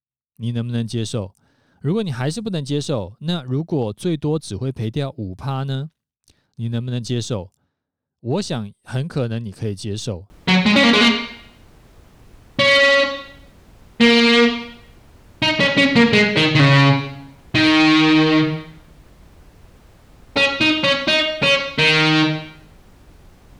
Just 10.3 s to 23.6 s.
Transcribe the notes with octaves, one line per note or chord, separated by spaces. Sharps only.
F#3
G#3
C#4
A#3
G#3
A#3
C#4
A#3
D#4
C#4
C#4
A#3
G#3
D#3
D#3
C#3
D#3
C#4
D#4
C#4
D#4
C#4
D#3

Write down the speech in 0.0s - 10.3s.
你能不能接受？如果你还是不能接受，那如果最多只会赔掉五趴呢？你能不能接受？我想很可能你可以接受。